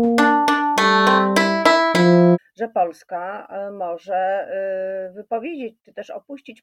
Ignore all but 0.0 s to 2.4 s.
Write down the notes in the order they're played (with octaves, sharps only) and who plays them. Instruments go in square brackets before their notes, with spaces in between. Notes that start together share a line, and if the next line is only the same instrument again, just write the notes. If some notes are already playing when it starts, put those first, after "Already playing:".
Already playing: [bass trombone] A#3
[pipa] D4
D4
[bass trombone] G3 [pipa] A3
[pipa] C4
E4
E4
[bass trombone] F3 [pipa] E4